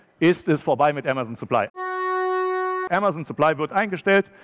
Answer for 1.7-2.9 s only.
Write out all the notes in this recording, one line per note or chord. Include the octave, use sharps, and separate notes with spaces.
F#4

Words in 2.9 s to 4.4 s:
Amazon Supply wird eingestellt.